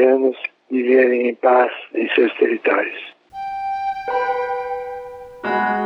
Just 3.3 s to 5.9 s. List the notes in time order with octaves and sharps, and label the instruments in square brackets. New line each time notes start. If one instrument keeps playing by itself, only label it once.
[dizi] G5
[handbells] B4 B5
[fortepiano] G#3 F#4 [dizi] B5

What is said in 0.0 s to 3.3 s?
anos, viverem em paz em seus territórios.